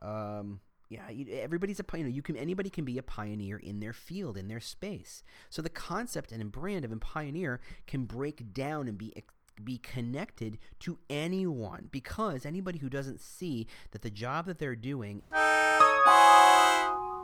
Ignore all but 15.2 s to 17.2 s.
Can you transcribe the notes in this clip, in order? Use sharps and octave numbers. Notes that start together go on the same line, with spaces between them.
D#4 A4 G5
C#5 D#6
E4 F#4 C5 F#5 G#5 C6